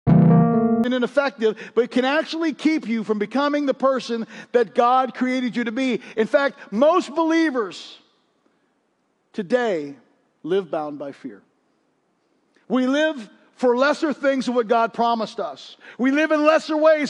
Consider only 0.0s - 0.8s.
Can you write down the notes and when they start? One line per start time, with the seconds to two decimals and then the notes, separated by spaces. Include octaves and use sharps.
0.07 C#3 E3 G3 A#3
0.30 A#3
0.53 A3